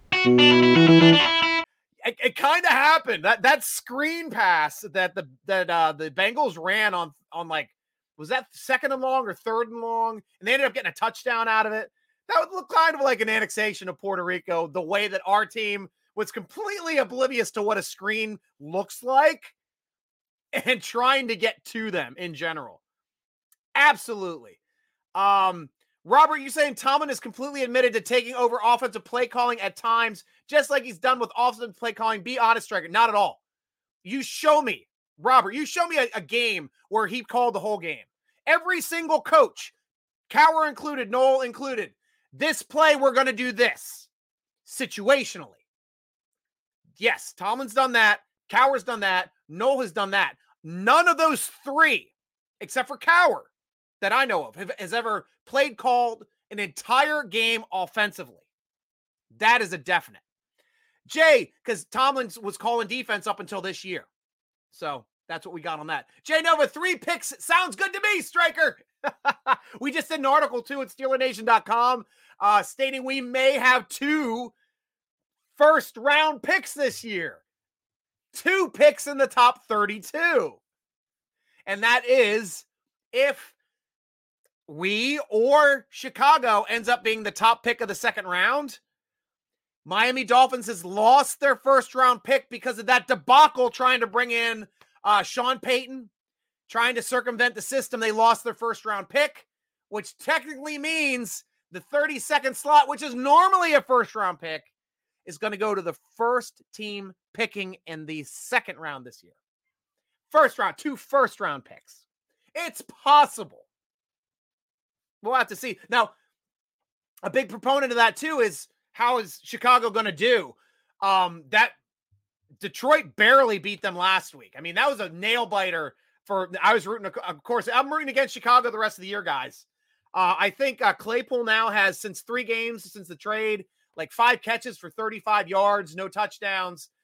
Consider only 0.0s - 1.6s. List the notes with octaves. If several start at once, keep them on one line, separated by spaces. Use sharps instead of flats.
F#4
B2
D4
E4
E4
E3 F#4
E3 E4
E3 D4
D4
F#4
E4
E4